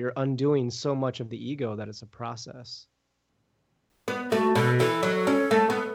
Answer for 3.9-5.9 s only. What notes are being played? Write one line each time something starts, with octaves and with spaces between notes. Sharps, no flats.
B3
A3 F#4
B2 A4
E3 A4
F#3
C#4
A3
B3